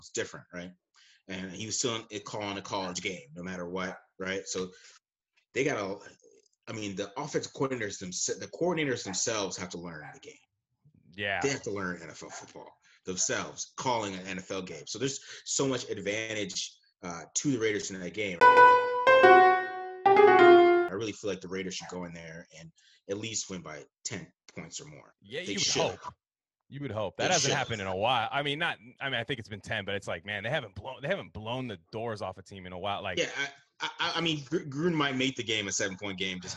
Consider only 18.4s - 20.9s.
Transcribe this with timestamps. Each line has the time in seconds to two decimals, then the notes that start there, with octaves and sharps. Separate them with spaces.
18.41 B4
18.57 B4
19.07 C5
19.23 F#4
20.06 G4
20.16 G#4
20.27 F#4
20.39 F4